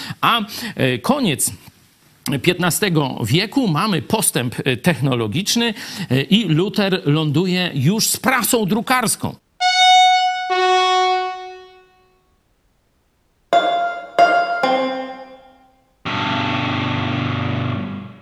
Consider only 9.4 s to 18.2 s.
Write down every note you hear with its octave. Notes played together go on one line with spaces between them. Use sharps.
F#5
F#4
F5
F5
C4
G2 B2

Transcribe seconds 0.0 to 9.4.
A e, koniec XV wieku mamy postęp e, technologiczny e, i Luther ląduje już z prasą drukarską.